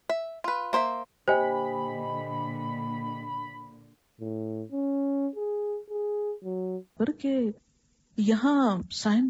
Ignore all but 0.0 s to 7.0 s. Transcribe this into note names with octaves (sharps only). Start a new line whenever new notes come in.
E5
F4 B4
A#3 C5 D5 E5
A#2 D3 G4 C5 D#5 G#5 B5
A2
C#4
G#4
G#4
F#3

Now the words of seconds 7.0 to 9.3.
پر کہ یہاں سائن